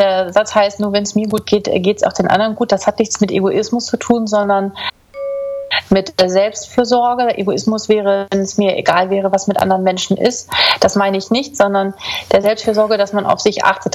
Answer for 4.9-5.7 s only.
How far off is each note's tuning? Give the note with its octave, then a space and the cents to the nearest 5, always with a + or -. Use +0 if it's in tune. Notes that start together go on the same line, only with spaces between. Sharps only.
C#5 -5 D6 +0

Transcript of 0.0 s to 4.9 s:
Der Satz heißt, nur wenn es mir gut geht, geht es auch den anderen gut. Das hat nichts mit Egoismus zu tun, sondern